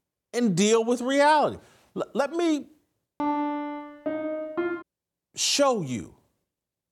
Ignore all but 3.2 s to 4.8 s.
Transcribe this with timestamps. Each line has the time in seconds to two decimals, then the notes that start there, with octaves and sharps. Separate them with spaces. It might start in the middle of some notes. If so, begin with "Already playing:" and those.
Already playing: D4
4.06 D#4
4.57 F4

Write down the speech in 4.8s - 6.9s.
show you.